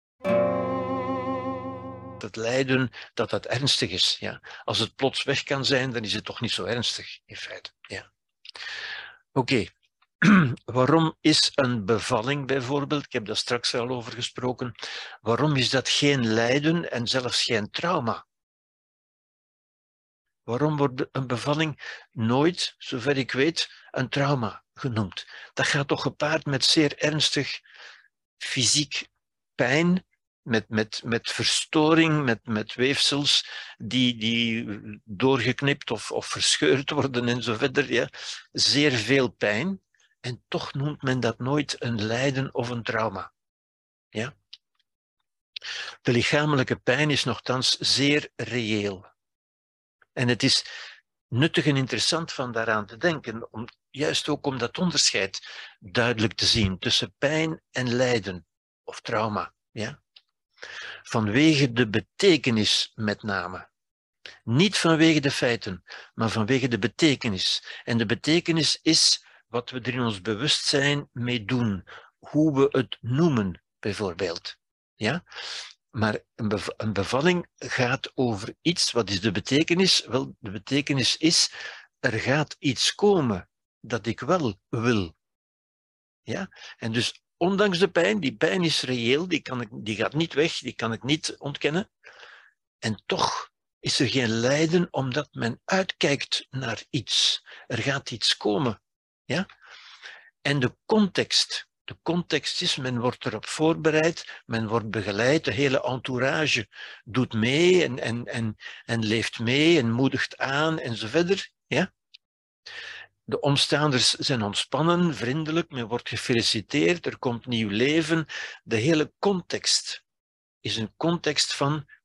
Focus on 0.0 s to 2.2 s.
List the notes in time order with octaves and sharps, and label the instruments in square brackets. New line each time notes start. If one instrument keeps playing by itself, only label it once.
[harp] F#2 A#2 [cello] C4 [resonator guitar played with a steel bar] D5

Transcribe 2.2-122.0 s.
het lijden dat dat ernstig is. Ja? Als het plots weg kan zijn, dan is het toch niet zo ernstig, in feite. Ja. Oké. Waarom is een bevalling bijvoorbeeld, ik heb daar straks al over gesproken, waarom is dat geen lijden en zelfs geen trauma? Waarom wordt een bevalling nooit, zover ik weet, een trauma genoemd? Dat gaat toch gepaard met zeer ernstig fysiek pijn, met, met, met verstoring, met, met weefsels die, die doorgeknipt of, of verscheurd worden en zo verder. Ja. Zeer veel pijn. En toch noemt men dat nooit een lijden of een trauma. Ja? De lichamelijke pijn is nogthans zeer reëel. En het is nuttig en interessant van daaraan te denken, om, juist ook om dat onderscheid duidelijk te zien tussen pijn en lijden of trauma. Ja? Vanwege de betekenis met name. Niet vanwege de feiten, maar vanwege de betekenis. En de betekenis is wat we er in ons bewustzijn mee doen, hoe we het noemen, bijvoorbeeld. Ja? Maar een, bevalling gaat over iets. Wat is de betekenis? Wel, de betekenis is, er gaat iets komen dat ik wel wil. Ja? En dus ondanks de pijn, die pijn is reëel, die, kan ik, die gaat niet weg, die kan ik niet ontkennen. En toch is er geen lijden omdat men uitkijkt naar iets. Er gaat iets komen. Ja? En de context de context is, men wordt erop voorbereid, men wordt begeleid, de hele entourage doet mee en, en, en, en leeft mee en moedigt aan en zo verder. Ja? De omstaanders zijn ontspannen, vriendelijk, men wordt gefeliciteerd, er komt nieuw leven. De hele context is een context van